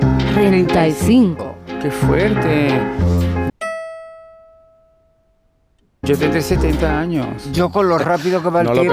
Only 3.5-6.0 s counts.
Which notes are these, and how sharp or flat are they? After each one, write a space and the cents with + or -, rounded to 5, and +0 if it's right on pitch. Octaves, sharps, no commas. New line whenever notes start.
E5 -20